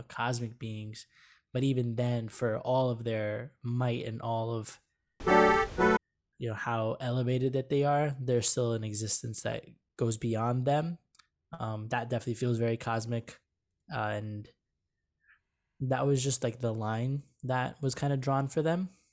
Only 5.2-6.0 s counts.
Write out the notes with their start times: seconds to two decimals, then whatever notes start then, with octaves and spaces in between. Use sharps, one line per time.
5.26 F#3 A3 D4 G4 A4
5.78 F#3 A3 A4 B4